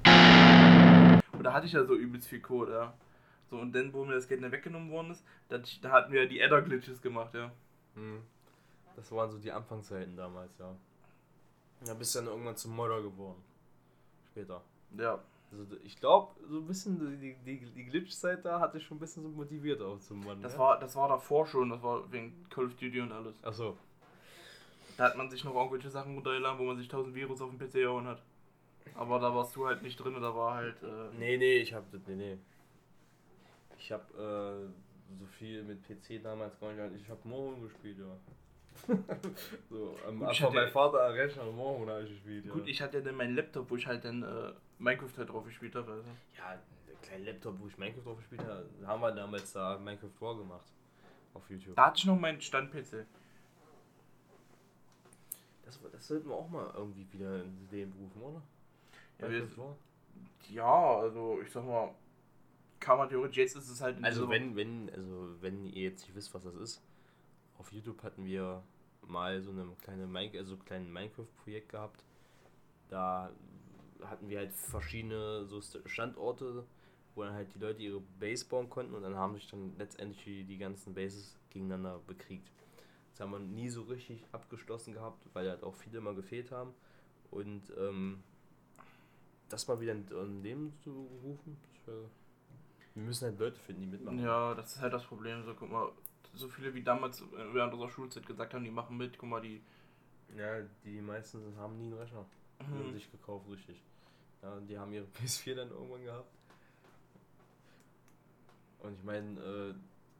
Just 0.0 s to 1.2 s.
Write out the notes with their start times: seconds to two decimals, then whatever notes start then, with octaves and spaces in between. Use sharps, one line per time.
0.06 A2 F3 B3 F4 G#5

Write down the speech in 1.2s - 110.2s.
Und da hatte ich ja so übelst viel Code, ja. So, und dann, wo mir das Geld nicht weggenommen worden ist, da, da hatten wir die Adder-Glitches gemacht, ja. Hm. Das waren so die Anfangszeiten damals, ja. Da bist du dann irgendwann zum Modder geworden. Später. Ja. Also ich glaube, so ein bisschen die, die, die Glitch-Zeit da hat dich schon ein bisschen so motiviert auch zum Modden. Das ja? war, das war davor schon, das war wegen Call of Duty und alles. Achso. Da hat man sich noch irgendwelche Sachen runtergeladen, wo man sich 1000 Virus auf dem PC gehauen hat. Aber da warst du halt nicht drin, da war halt. Äh, Nee, nee, ich hab das, nee, nee. Ich hab äh, so viel mit PC damals gar nicht, ich hab Morgen gespielt, ja. So, am Gut, ich Anfang hatte- mein Vater am Rechner Morgen habe ich gespielt, ja. Gut, ich hatte dann meinen Laptop, wo ich halt dann äh, Minecraft halt drauf gespielt habe. Also. Ja, der kleine Laptop, wo ich Minecraft drauf gespielt habe, haben wir damals da Minecraft War gemacht. Auf YouTube. Da hatte ich noch meinen Stand-PC. Das, das sollten wir auch mal irgendwie wieder in den berufen, oder? Ja, wir- Minecraft? Ja, also ich sag mal, kann man theoretisch, jetzt ist es halt Also wenn, wenn, also wenn ihr jetzt nicht wisst, was das ist, auf YouTube hatten wir mal so eine kleine Mine also kleinen Minecraft-Projekt gehabt. Da hatten wir halt verschiedene so St- Standorte, wo dann halt die Leute ihre Base bauen konnten und dann haben sich dann letztendlich die, die ganzen Bases gegeneinander bekriegt. Das haben wir nie so richtig abgeschlossen gehabt, weil halt auch viele immer gefehlt haben. Und ähm, das mal wieder in, Leben zu rufen, wir müssen halt Leute finden, die mitmachen. Ja, das ist halt das Problem. So, guck mal, so viele wie damals während unserer Schulzeit gesagt haben, die machen mit. Guck mal, die. Ja, die meisten haben nie einen Rechner Mhm. sich gekauft, richtig. Ja, die haben ihre PS4 dann irgendwann gehabt. Und ich meine, äh,